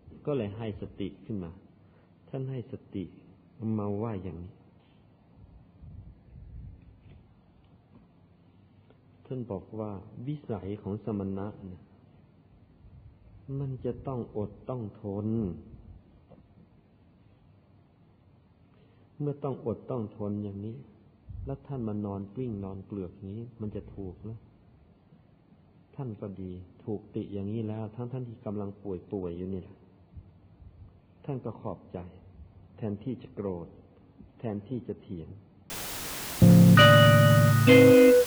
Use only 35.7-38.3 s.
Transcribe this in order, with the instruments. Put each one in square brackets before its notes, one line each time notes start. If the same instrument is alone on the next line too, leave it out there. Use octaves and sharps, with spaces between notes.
[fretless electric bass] A2 C#3 [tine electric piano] F3
[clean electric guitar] D#2 D5 [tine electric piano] D#6 F#6 A#6
[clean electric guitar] C4 D#4 C5 [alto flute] B4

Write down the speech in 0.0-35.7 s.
ก็เลยให้สติขึ้นมาท่านให้สติมาว่าอย่างนี้ท่านบอกว่าวิสัยของสมณะเนี่ยมันจะต้องอดต้องทนเมื่อต้องอดต้องทนอย่างนี้แล้วท่านมานอนกลิ้งนอนเกลือกนี้ มันจะถูกหรือท่านก็ดีถูกติอย่างนี้แล้ว ทั้งท่านที่กำลังป่วยป่วยอยู่นี่แหละท่านก็ขอบใจแทนที่จะโกรธแทนที่จะเถียง